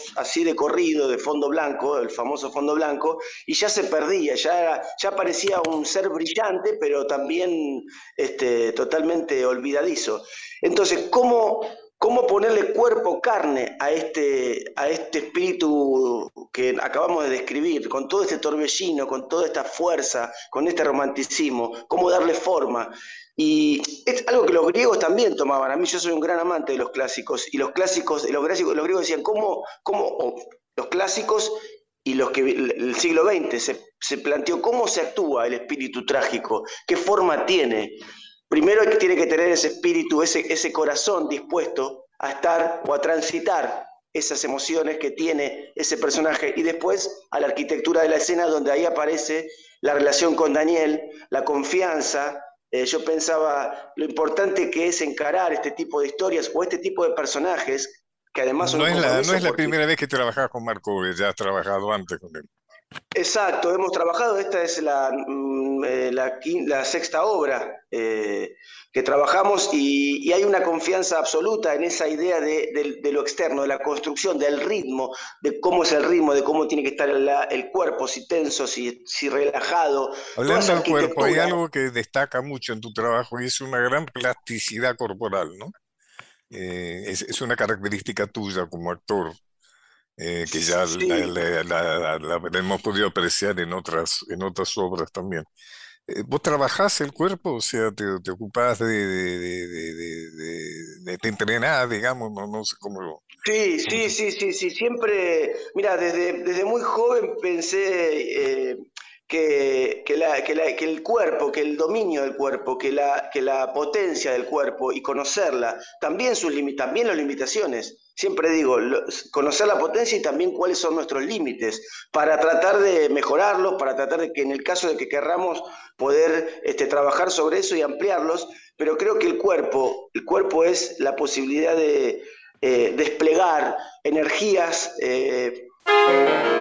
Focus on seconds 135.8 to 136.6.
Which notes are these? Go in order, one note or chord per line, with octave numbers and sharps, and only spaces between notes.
F4 G#4
C#3 F3
F2 A#2 D#3 D#4
G#3 A#3 E4 F4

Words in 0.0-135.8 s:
así de corrido, de fondo blanco, el famoso fondo blanco, y ya se perdía, ya, ya parecía un ser brillante, pero también este, totalmente olvidadizo. Entonces, ¿cómo, cómo ponerle cuerpo, carne a este, a este espíritu que acabamos de describir, con todo este torbellino, con toda esta fuerza, con este romanticismo, cómo darle forma. Y es algo que los griegos también tomaban. A mí yo soy un gran amante de los clásicos. Y los clásicos, los, clásicos, los griegos decían, ¿cómo, cómo los clásicos y los que el siglo XX se, se, planteó cómo se actúa el espíritu trágico, qué forma tiene. Primero tiene que tener ese espíritu, ese, ese corazón dispuesto a estar o a transitar esas emociones que tiene ese personaje y después a la arquitectura de la escena donde ahí aparece la relación con Daniel, la confianza, eh, yo pensaba lo importante que es encarar este tipo de historias o este tipo de personajes que además son... No, es la, no es la primera vez que trabajas con Marco, ya has trabajado antes con él. Exacto, hemos trabajado, esta es la, mm, eh, la, sexta obra eh, que trabajamos y, hay una confianza absoluta en esa idea de, lo externo, de la construcción, del ritmo, de cómo es el ritmo, de cómo tiene que estar el, cuerpo, si tenso, si, si relajado. Hablando del cuerpo, hay algo que destaca mucho en tu trabajo y es una gran plasticidad corporal, ¿no? Eh, es, es, una característica tuya como actor. Eh, que ya la, hemos podido apreciar en otras, en otras obras también. Eh, ¿Vos trabajás el cuerpo? O sea, te, te ocupás de, de, te entrenás, digamos, no, no sé cómo Sí, sí, sí, sí, sí, siempre, mira, desde, desde muy joven pensé... Eh, que, que, la, que, la, que, el cuerpo, que el dominio del cuerpo, que la, que la potencia del cuerpo y conocerla, también, sus también las limitaciones. Siempre digo, conocer la potencia y también cuáles son nuestros límites, para tratar de mejorarlos, para tratar de que en el caso de que querramos poder este, trabajar sobre eso y ampliarlos, pero creo que el cuerpo, el cuerpo es la posibilidad de eh, desplegar energías eh,